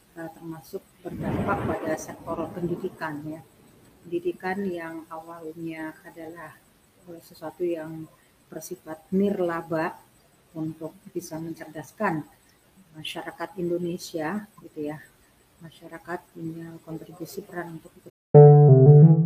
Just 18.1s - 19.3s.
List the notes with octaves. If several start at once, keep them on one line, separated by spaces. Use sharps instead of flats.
D3
C3
D3
E3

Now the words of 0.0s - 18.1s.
uh, termasuk berdampak pada sektor pendidikan ya. Pendidikan yang awalnya adalah uh, sesuatu yang bersifat nirlaba untuk bisa mencerdaskan masyarakat Indonesia gitu ya. Masyarakat punya kontribusi peran untuk ikut